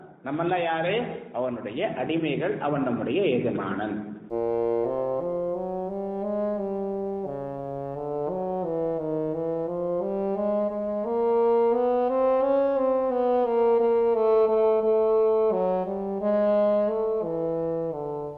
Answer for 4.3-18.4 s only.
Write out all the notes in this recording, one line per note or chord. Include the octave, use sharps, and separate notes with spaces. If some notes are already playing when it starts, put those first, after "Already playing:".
Already playing: A#2
C3
F3
F#3
G3
G#3
G3
C#3
D3
F#3
E3
D#3
E3
F3
G3
G#3
G#3
A#3
B3
C4
C#4
C4
B3
A#3
A#3
A3
A3
A3
F#3
G3
G#3
A3
E3
D3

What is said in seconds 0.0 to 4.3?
நம்மெல்லாம் யாரு? அவனுடைய அடிமைகள் அவன் நம்முடைய எஜமானன்.